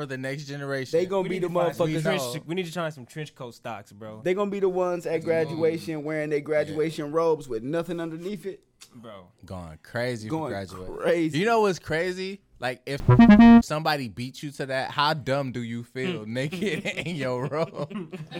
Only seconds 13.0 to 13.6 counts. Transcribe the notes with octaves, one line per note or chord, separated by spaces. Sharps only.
B2
A#3
G#3
A#3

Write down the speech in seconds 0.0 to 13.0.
the next generation. they gonna We be need the to find some motherfuckers. trench- We need to try some trench coat stocks, bro. They gonna be the ones at graduation wearing their graduation robes with nothing underneath it. Bro, going crazy for Going graduation. crazy. You know what's crazy? Like if